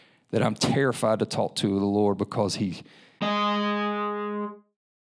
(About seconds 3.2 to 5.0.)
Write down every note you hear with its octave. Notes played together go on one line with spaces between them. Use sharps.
G#3 D#5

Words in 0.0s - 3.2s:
that I'm terrified to talk to the Lord because he,